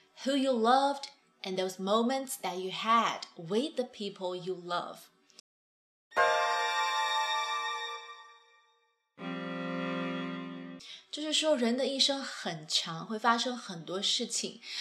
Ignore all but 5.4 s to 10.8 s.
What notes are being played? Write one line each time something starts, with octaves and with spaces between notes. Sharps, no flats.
A#4 C5 D#5 F5 A5 D6 A#6
F3 G3 C4